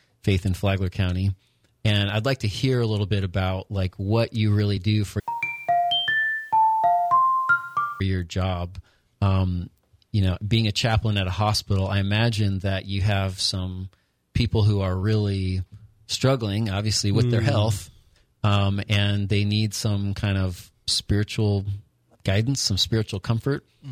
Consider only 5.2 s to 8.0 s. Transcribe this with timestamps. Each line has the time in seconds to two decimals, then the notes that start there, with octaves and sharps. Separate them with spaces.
5.28 A#5
5.43 D7
5.69 F5
5.91 G7
6.08 A6
6.53 A5
6.84 F5
7.11 C6
7.49 F6
7.77 D6